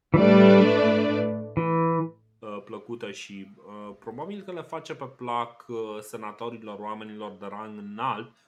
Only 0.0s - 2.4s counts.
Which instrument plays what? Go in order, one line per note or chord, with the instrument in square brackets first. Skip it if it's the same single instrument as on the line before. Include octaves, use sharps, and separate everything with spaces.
[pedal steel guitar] E3
[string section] A2 A3 D4 B4 D5 [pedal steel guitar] G3
[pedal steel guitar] E3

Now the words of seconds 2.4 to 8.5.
plăcută și uh, probabil că le face pe plac uh, senatorilor, oamenilor de rang înalt,